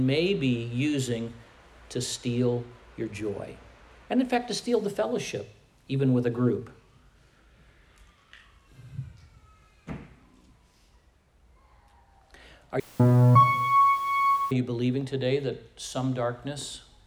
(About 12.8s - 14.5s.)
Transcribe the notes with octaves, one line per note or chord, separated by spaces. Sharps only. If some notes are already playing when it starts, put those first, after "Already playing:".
B2
C#6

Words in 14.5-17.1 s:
you believing today that some darkness